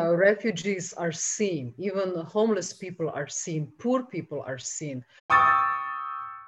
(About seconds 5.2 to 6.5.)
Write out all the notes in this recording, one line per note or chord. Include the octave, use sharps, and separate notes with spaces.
G5 C#6 D#6 E6 A6